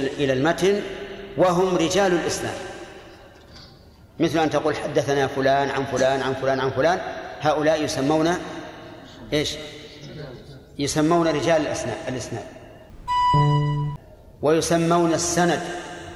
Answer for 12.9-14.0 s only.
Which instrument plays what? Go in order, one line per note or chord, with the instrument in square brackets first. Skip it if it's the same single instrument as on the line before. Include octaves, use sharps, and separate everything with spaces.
[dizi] B5
[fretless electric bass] D3